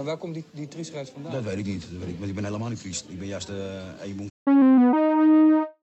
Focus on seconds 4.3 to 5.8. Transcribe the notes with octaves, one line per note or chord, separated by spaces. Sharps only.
C#4
C4
B3
D#4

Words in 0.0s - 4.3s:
waar komt die, die triestigheid vandaan? Dat weet ik niet. Dat weet ik, want ik ben helemaal niet triest. Ik ben juist uh, een boem